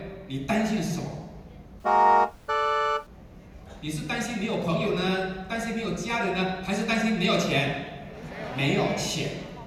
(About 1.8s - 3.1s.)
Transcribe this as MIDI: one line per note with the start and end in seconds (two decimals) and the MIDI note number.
1.85 2.24 56
1.85 2.24 58
1.85 2.24 66
1.85 2.24 70
2.49 2.96 69
2.49 2.96 74
2.49 2.96 90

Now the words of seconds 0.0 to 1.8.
你担心什么？